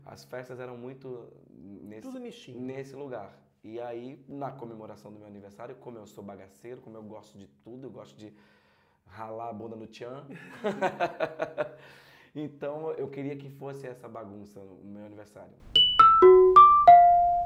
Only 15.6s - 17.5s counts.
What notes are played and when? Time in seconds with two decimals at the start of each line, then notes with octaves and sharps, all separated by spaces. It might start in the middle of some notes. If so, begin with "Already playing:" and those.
15.76 F#7
15.99 E6
16.22 F#4
16.56 D6
16.87 F5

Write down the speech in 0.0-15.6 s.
As festas eram muito nesse, nesse lugar. E aí, na comemoração do meu aniversário, como eu sou bagaceiro, como eu gosto de tudo, eu gosto de ralar a bunda no tchan. então, eu queria que fosse essa bagunça no meu aniversário.